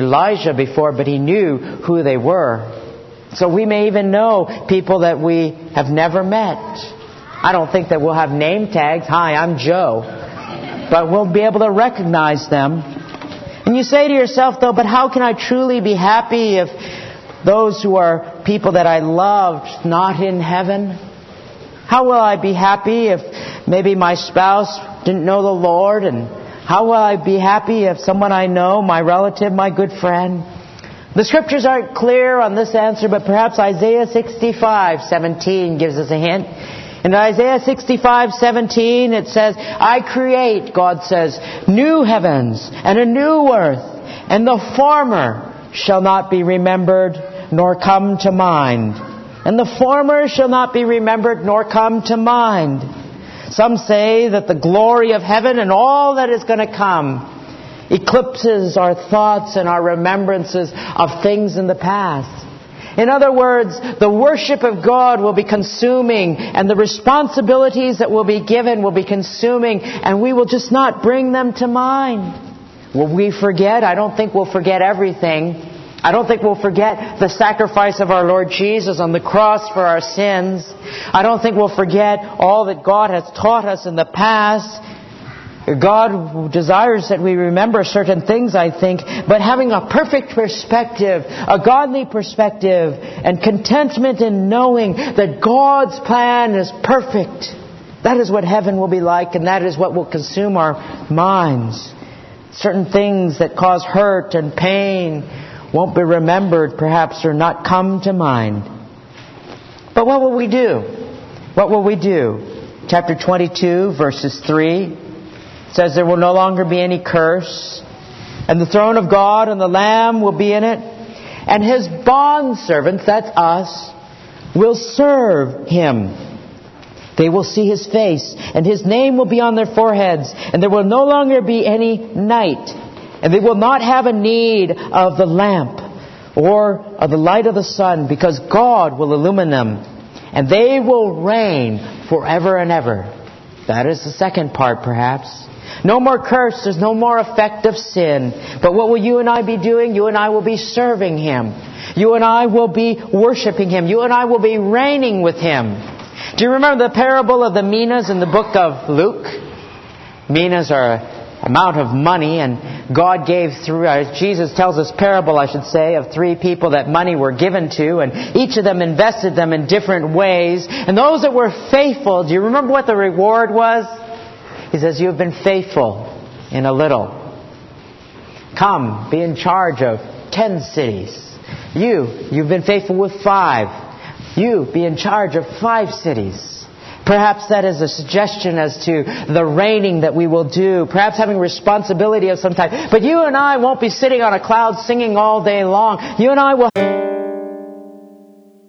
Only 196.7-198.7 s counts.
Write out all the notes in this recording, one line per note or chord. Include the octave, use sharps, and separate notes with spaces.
G3 G#3 D4